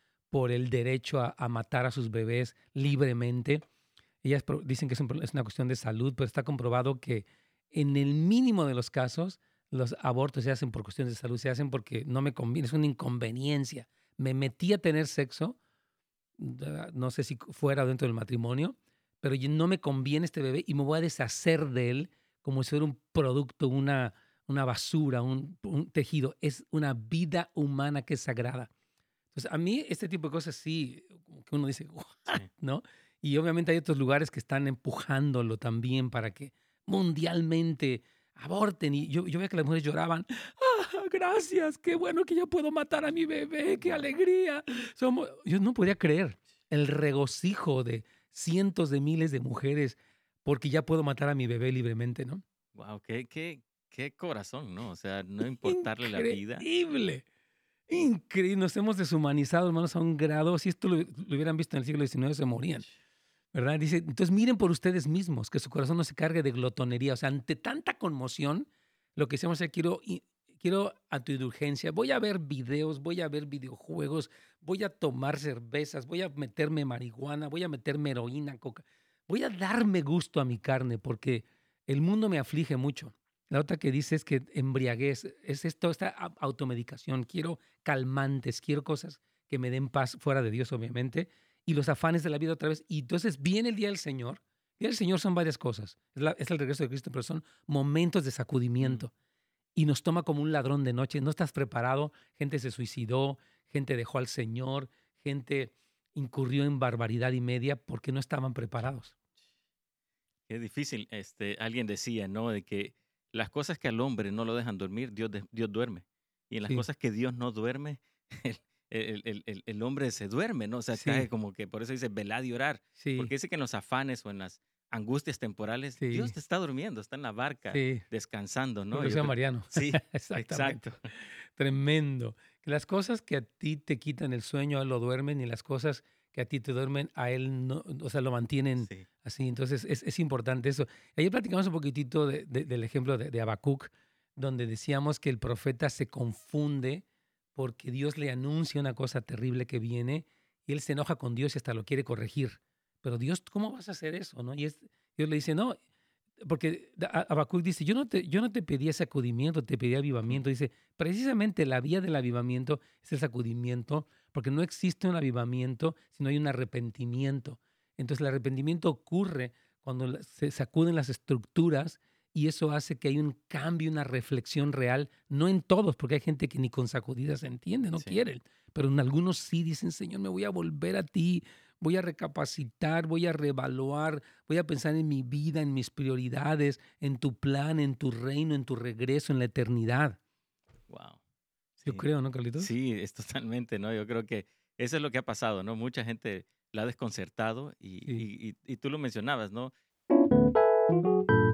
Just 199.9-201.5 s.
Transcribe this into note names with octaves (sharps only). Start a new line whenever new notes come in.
B3 C#4 D4 E4 F4 C#5
A1 D2 A3 B3 C#4 B4
A4 B4 E5 G#5
E3 F4
F#3 F#4 G#4
A1 G2 A#2 A4 B5 G6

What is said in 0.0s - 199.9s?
por el derecho a, matar a sus bebés libremente, ellas dicen que es, es una cuestión de salud, pero está comprobado que en el mínimo de los casos, los abortos se hacen por cuestiones de salud, se hacen porque no me conviene, es una inconveniencia. Me metí a tener sexo, no sé si fuera dentro del matrimonio, pero no me conviene este bebé y me voy a deshacer de él como si fuera un producto, una, una basura, un, tejido. Es una vida humana que es sagrada. Entonces, a mí este tipo de cosas sí, que uno dice, ¿no? Y obviamente hay otros lugares que están empujándolo también para que mundialmente aborten. Y yo, yo veía que las mujeres lloraban, ¡Ah, gracias, qué bueno que ya puedo matar a mi bebé, qué alegría. Somos... Yo no podía creer el regocijo de, cientos de miles de mujeres porque ya puedo matar a mi bebé libremente, ¿no? Wow, qué, qué, qué corazón, ¿no? O sea, no importarle la vida. Increíble. Increíble. Nos hemos deshumanizado, hermanos, a un grado. Si esto lo, hubieran visto en el siglo XIX, se morían. ¿Verdad? Dice, entonces miren por ustedes mismos, que su corazón no se cargue de glotonería. O sea, ante tanta conmoción, lo que hacemos es quiero quiero a tu indulgencia, voy a ver videos, voy a ver videojuegos, voy a tomar cervezas, voy a meterme marihuana, voy a meterme heroína, coca. Voy a darme gusto a mi carne porque el mundo me aflige mucho. La otra que dice es que embriaguez, es esto, esta automedicación. Quiero calmantes, quiero cosas que me den paz fuera de Dios, obviamente, y los afanes de la vida otra vez. Y entonces viene el día del Señor. El día del Señor son varias cosas. Es, el regreso de Cristo, pero son momentos de sacudimiento. Mm y nos toma como un ladrón de noche. No estás preparado, gente se suicidó, gente dejó al Señor, gente incurrió en barbaridad y media porque no estaban preparados. Es difícil. Este, alguien decía, ¿no? De que las cosas que al hombre no lo dejan dormir, Dios, Dios duerme. Y en las cosas que Dios no duerme, el, el, hombre se duerme, ¿no? O sea, cae como que, por eso dice velad y orar. Porque dice que en los afanes o en las angustias temporales, Dios te está durmiendo, está en la barca, descansando, ¿no? Porque sea Mariano. Sí, exacto. Tremendo. Que las cosas que a ti te quitan el sueño, a él lo duermen, y las cosas que a ti te duermen, a él no, o sea, lo mantienen así. Entonces es, importante eso. Ayer platicamos un poquitito del ejemplo de, de Habacuc, donde decíamos que el profeta se confunde porque Dios le anuncia una cosa terrible que viene y él se enoja con Dios y hasta lo quiere corregir. Pero Dios, ¿cómo vas a hacer eso? ¿no? Y Dios le dice, no, porque Habacuc dice, yo no, te, yo no te pedí sacudimiento, te pedí avivamiento. Dice, precisamente la vía del avivamiento es el sacudimiento, porque no existe un avivamiento si no hay un arrepentimiento. Entonces el arrepentimiento ocurre cuando se sacuden las estructuras y eso hace que hay un cambio, una reflexión real, no en todos, porque hay gente que ni con sacudidas entiende, no quieren, pero en algunos sí dicen, Señor, me voy a volver a ti, voy a recapacitar, voy a reevaluar, voy a pensar en mi vida, en mis prioridades, en tu plan, en tu reino, en tu regreso, en la eternidad. Wow. Yo creo, ¿no, Carlitos? Sí, es totalmente, ¿no? Yo creo que eso es lo que ha pasado, ¿no? Mucha gente la ha desconcertado y, y tú lo mencionabas, ¿no?